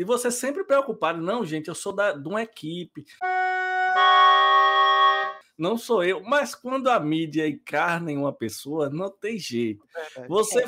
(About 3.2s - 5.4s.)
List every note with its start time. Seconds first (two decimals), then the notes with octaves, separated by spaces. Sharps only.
3.22 F#4 F#5
3.95 G4 C#5 D#5 C#6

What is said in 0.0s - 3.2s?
você sempre preocupado, não, gente, eu sou da, de uma equipe,